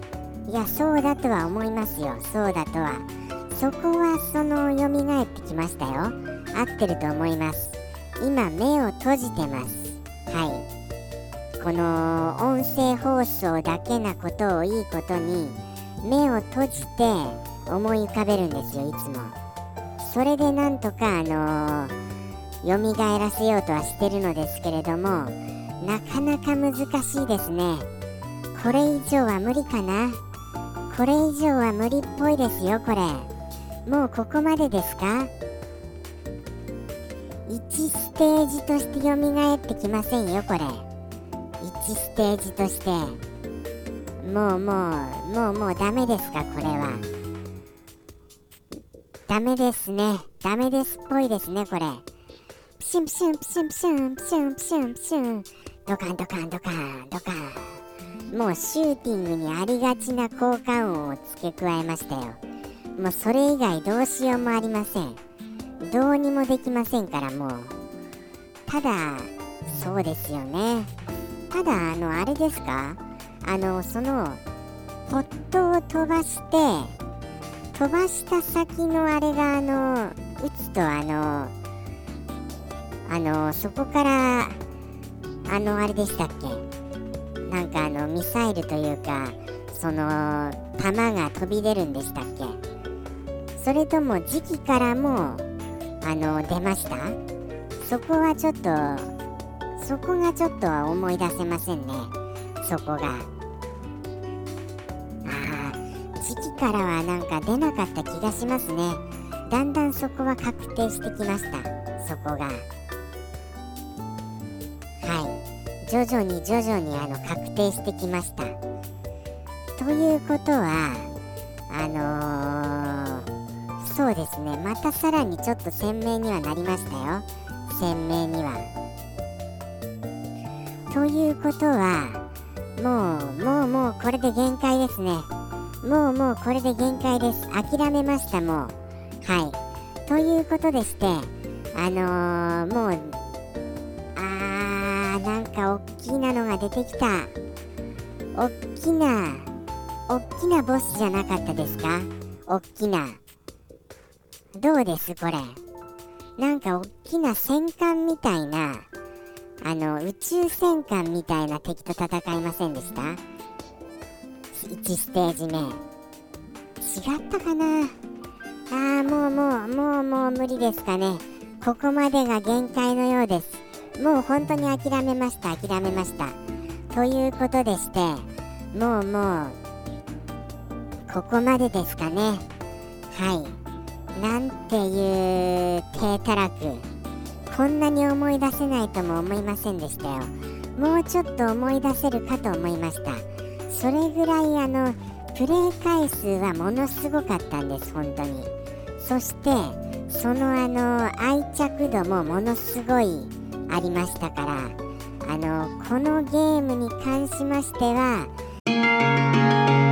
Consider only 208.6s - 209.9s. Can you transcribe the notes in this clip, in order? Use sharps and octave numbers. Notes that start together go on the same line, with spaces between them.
A#3 G#5
F5
C#3 C#5
A#4
A#3 G#4
G#5
C#3 F5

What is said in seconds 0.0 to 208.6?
いやそうだとは思いますよ。そうだとは。そこはその蘇ってきましたよ。合ってると思います。今目を閉じてます。はい。この音声放送だけなことをいいことに目を閉じて思い浮かべるんですよいつも。それでなんとかあのー、蘇らせようとはしてるのですけれどもなかなか難しいですね。これ以上は無理かな。これ以上は無理っぽいですよこれ。もうここまでですか？1ステージとして蘇ってきませんよこれ。1ステージとして。もうもうもうもうダメですかこれは。ダメですね。ダメですっぽいですねこれ。プシュンプシュンプシュンプシュンプシュンプシュンプシュン。ドカンドカンドカンドカン。もうシューティングにありがちな効果音を付け加えましたよ。もうそれ以外どうしようもありません。どうにもできませんからもう。ただそうですよね。ただあのあれですか？あのそのポットを飛ばして飛ばした先のあれがあの打つとあのあのそこからあのあれでしたっけ？なんかあのミサイルというかその弾が飛び出るんでしたっけ？それとも時期からもあの出ました？そこはちょっとそこがちょっとは思い出せませんね。そこが。ああ時期からはなんか出なかった気がしますね。だんだんそこは確定してきました。そこが。はい。徐々に徐々にあの確定してきました。ということはあのーそうですね。またさらにちょっと鮮明にはなりましたよ。鮮明には。ということはもうもうもうこれで限界ですね。もうもうこれで限界です。諦めましたもう。はい。ということでしてあのー、もうあーなんかおっきなのが出てきた。おっきなおっきなボスじゃなかったですか？おっきな。どうですこれ？なんかおっきな戦艦みたいな、あの、宇宙戦艦みたいな敵と戦いませんでした ?1 ステージ目。違ったかな？ああ、もうもう、もうもう無理ですかね。ここまでが限界のようです。もう本当に諦めました、諦めました。ということでして、もうもう、ここまでですかね。はい。なんていう低たらくこんなに思い出せないとも思いませんでしたよ。もうちょっと思い出せるかと思いました。それぐらいあのプレイ回数はものすごかったんです本当に。そしてそのあの愛着度もものすごいありましたから。あのこのゲームに関しましては